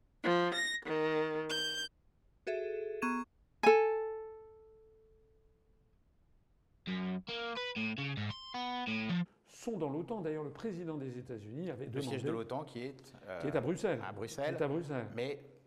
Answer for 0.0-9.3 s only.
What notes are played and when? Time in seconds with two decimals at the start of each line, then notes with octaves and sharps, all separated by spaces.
0.23 F3
0.54 A#6
0.85 D#3
1.49 G6
2.47 F#4 G#4 A4 E5
3.02 B3 A#5 C#6 G#6 D#7 E7
3.63 A4 G#5
6.88 F#2
7.28 A#3
7.57 B4
7.76 A2
7.98 C#3
8.17 G#2
8.30 C6
8.54 B3
8.87 A2
9.09 F3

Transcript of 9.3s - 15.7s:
sont dans l'OTAN. D'ailleurs, le président des États-Unis avait demandé. Le siège de l'OTAN qui est. Euh, qui est à Bruxelles. À Bruxelles. Qui est à Bruxelles. Mais